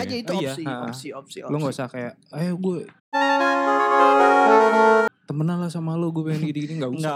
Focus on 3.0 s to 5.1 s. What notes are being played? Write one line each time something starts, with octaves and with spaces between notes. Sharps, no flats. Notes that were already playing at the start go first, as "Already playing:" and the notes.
C#4 A5
A#5
A5
F4 G#5
G#4
C#5
C#4 C#5
C5
F#4 A#4
A3 A4
A#4
A3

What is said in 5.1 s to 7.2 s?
temenan lah sama lo, gue pengen gini-gini nggak usah.